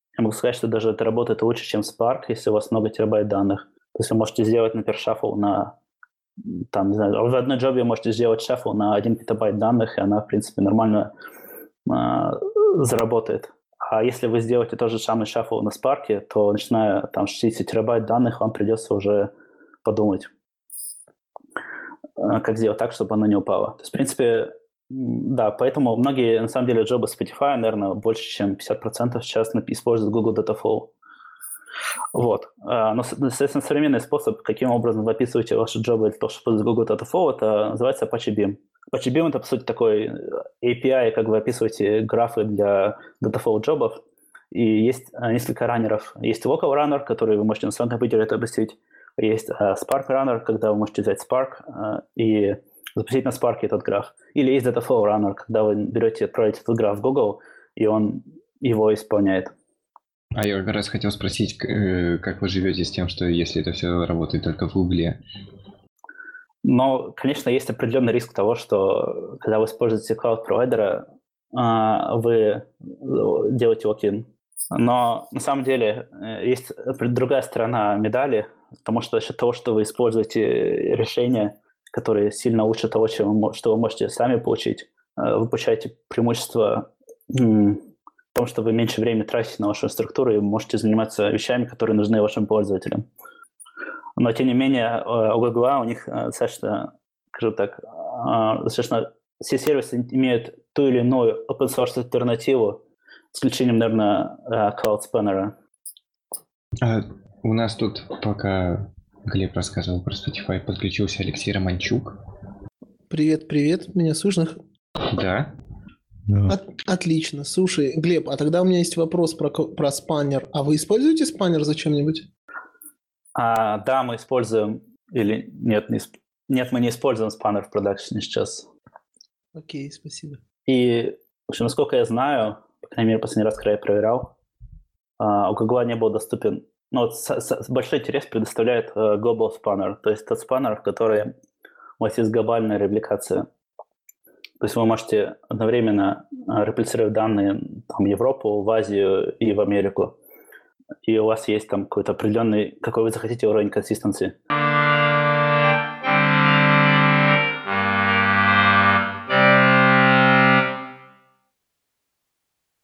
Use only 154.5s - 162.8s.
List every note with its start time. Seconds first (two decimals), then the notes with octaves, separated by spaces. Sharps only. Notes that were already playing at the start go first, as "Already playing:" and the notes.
Already playing: D3 A#3 D4
154.81 F5
155.63 G5
156.03 D3 G3 C4 G5
156.44 F5
156.85 D5
157.25 A#4
157.65 G2 G3 A#3
158.07 A#4
158.47 C5
159.29 C3 G3 C4 D5